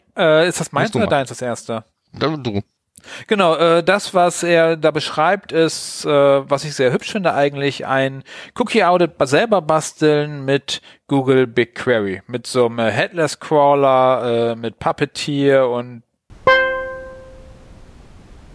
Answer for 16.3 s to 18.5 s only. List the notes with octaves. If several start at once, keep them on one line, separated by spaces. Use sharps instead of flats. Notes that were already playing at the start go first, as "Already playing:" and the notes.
C5 C6